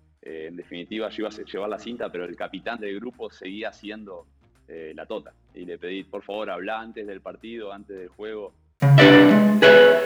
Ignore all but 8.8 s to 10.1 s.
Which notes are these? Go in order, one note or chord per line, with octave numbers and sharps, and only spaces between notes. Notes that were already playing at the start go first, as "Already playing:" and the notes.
C#3
C2 D4 G4 B4 D5 E5
G#3
G#4 B4 C#5 E5